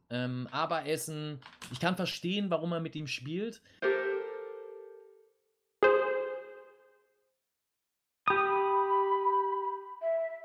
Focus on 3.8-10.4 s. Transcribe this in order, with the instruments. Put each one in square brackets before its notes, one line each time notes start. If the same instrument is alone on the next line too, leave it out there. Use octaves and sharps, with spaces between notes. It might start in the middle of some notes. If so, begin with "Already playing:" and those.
[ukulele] G4 A4 A#4 C5
[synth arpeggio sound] G#4 C5
[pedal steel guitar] G4 D#6 [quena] B5
[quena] E5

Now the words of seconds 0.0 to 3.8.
Ähm, aber er ist ein, ich kann verstehen, warum er mit ihm spielt.